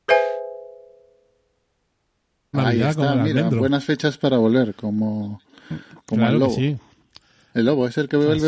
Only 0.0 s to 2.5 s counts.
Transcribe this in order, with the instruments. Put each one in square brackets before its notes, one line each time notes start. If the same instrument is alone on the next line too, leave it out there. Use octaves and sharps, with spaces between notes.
[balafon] G#4 B4 C5 E5 G#5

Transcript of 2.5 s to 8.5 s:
Navidad está, como el mira, buenas fechas para volver, como, como claro el lobo. sí. ¿El lobo es el que vuelve